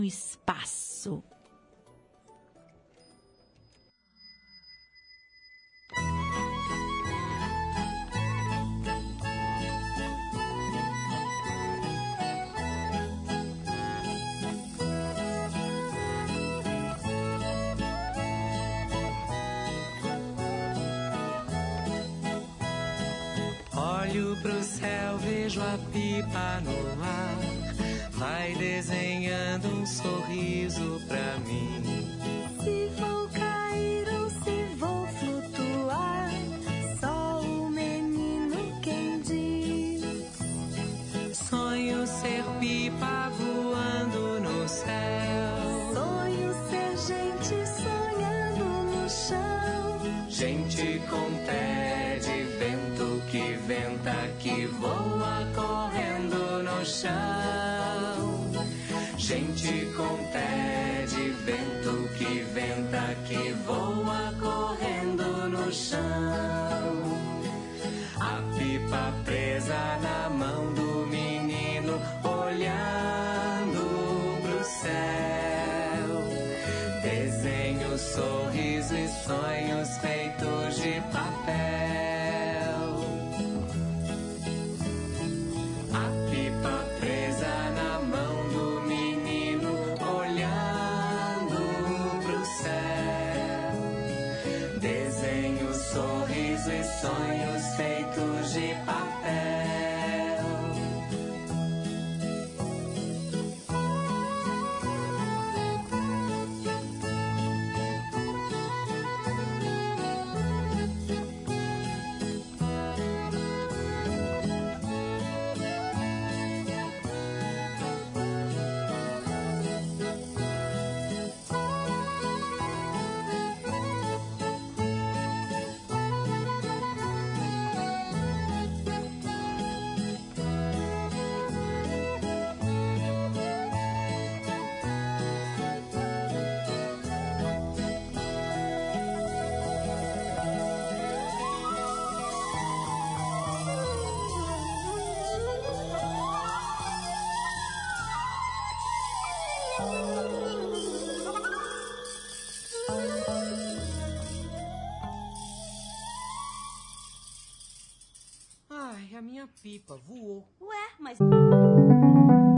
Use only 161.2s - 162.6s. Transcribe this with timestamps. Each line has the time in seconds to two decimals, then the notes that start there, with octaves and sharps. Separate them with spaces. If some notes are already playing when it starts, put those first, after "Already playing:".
Already playing: D3 G3 G4
161.32 C#3 A4
161.52 G3 B4
161.64 A4
161.71 D3
161.78 C#4
161.90 B3
162.03 C#4
162.09 E3
162.16 C#4
162.29 G3 B3